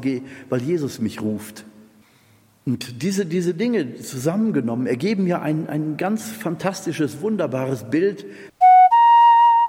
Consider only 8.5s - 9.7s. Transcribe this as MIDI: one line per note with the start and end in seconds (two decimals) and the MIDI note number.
8.61 8.86 78
8.91 9.64 82